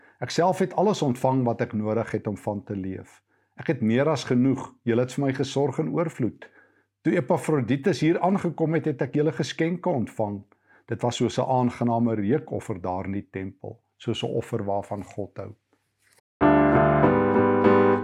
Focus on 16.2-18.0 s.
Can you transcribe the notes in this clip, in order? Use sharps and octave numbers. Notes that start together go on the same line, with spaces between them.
D2 D3 G3 D4 F4
D2 D3 G3 D4 F4
G#2 G3 B3
G#2 G3 B3
G#2 G3 B3